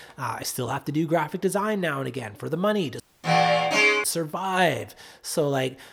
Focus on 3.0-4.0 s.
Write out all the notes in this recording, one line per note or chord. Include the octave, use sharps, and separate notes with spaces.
E2 A#2 E3
G#3 C#4 D#4